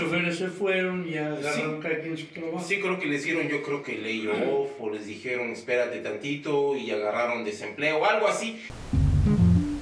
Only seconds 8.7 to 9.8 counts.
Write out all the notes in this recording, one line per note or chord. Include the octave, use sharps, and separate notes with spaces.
F#1 D2 C4
D3 G#3
F2 A2 F3
D4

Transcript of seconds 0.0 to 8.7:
choferes se fueron y agarraron Sí. cada quien su trabajo. Sí, creo que les dieron, yo creo que lay off, o les dijeron espérate tantito y agarraron desempleo, algo así.